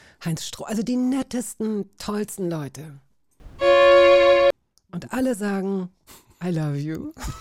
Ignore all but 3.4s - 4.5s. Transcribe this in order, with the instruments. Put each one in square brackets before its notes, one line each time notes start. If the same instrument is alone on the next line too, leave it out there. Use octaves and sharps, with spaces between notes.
[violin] F4 C#5